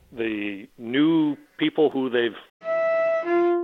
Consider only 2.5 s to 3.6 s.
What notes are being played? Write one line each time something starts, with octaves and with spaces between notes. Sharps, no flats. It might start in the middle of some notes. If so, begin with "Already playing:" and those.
E5
F4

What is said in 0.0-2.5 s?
the new people who they've